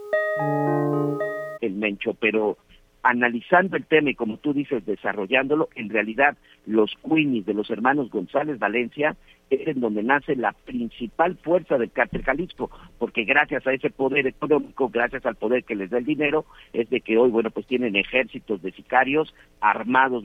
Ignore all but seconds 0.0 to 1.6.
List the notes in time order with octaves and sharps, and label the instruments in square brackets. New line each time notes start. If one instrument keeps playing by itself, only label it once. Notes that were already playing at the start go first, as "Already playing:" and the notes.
Already playing: [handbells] G#4
D#5
[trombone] D3 [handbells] G#5
[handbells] F4
G#4
D#5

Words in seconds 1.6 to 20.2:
el Mencho, pero analizando el tema y como tú dices, desarrollándolo, en realidad los Queenies de los hermanos González Valencia es en donde nace la principal fuerza del cártel Jalisco, porque gracias a ese poder económico, gracias al poder que les da el dinero, es de que hoy, bueno, pues tienen ejércitos de sicarios armados